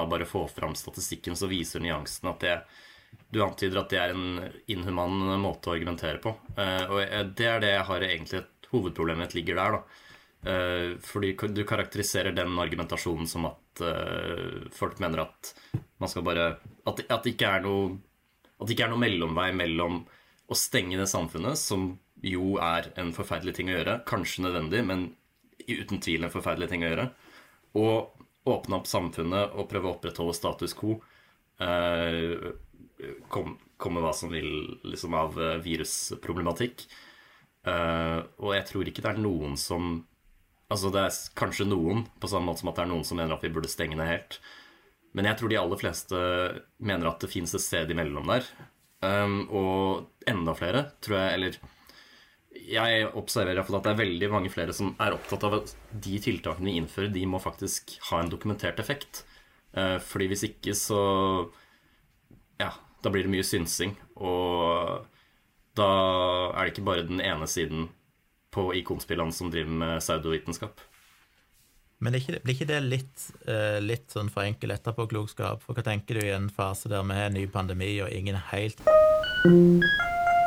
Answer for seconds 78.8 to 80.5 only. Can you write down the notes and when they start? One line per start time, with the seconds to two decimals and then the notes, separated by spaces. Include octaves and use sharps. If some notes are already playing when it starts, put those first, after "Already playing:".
78.87 D#5
79.23 F#6
79.45 F3
79.82 G#6
80.00 F5
80.27 F5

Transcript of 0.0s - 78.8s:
bare få fram statistikken, så viser nyansen at det Du antyder at det er en inhuman måte å argumentere på. Uh, og det er det jeg har egentlig et hovedproblem mitt ligger der, da. Uh, fordi du karakteriserer den argumentasjonen som at uh, folk mener at man skal bare At, at det ikke er noe At det ikke er noe mellomvei mellom å stenge det samfunnet, som jo er en forferdelig ting å gjøre, kanskje nødvendig, men uten tvil en forferdelig ting å gjøre, og åpne opp samfunnet og prøve å opprettholde status quo. Eh, kom, komme hva som vil liksom av eh, virusproblematikk. Eh, og jeg tror ikke det er noen som Altså det er kanskje noen, på samme måte som at det er noen som mener at vi burde stenge ned helt. Men jeg tror de aller fleste mener at det fins et sted imellom der. Um, og enda flere, tror jeg, eller Jeg observerer i hvert fall at det er veldig mange flere som er opptatt av at de tiltakene vi innfører, de må faktisk ha en dokumentert effekt. Uh, fordi hvis ikke, så Ja, da blir det mye synsing. Og da er det ikke bare den ene siden på ikonspillene som driver med pseudovitenskap. Men blir ikke det litt, eh, litt sånn for enkel etterpåklokskap? For hva tenker du i en fase der vi har ny pandemi, og ingen helt